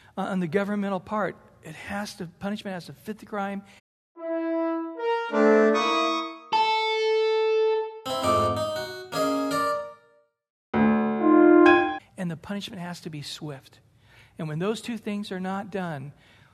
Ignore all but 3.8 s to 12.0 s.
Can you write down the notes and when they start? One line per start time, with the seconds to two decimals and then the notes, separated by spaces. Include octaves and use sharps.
4.18 E4
4.98 A#4
5.31 A3 C4 D4
5.74 A#3 E4 C#6 D#6
6.53 A4
8.06 C4 E4
8.22 F2 G#2 A3 D#4 D6
8.57 D#4
8.76 F#4
9.12 A#3 C#4 G#4 D#5
9.51 A#4 D5 A#5
10.74 D2
11.19 D#4 F4
11.65 G5 G#6 D#7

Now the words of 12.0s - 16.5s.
and the punishment has to be swift. And when those two things are not done,